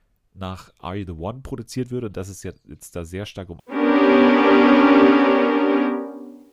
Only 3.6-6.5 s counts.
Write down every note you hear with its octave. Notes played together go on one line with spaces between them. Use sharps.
B3 C#4 D4 G4 A#4